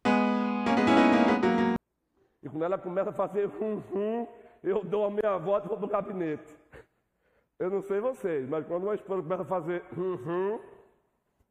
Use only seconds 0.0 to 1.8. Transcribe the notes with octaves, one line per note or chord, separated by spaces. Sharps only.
G#3 B3
A#3 C#4
G#3 B3
C#4 E4
B3 D#4
A#3 C#4
G#3 B3
F#3 A#3
F#3 A#3